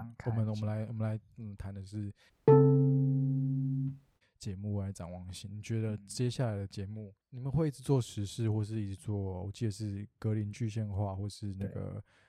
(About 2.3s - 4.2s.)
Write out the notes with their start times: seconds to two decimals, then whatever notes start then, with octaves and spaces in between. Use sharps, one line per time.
2.48 C#3 C4 A4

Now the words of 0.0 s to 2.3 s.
我们我们我们来我们来嗯谈的是